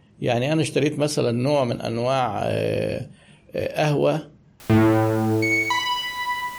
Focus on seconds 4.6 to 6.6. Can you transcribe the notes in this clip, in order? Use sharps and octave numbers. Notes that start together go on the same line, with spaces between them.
A2
C#7
B5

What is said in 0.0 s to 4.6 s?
يعني أنا اشتريت مثلا نوع من أنواع آه، آه، قهوة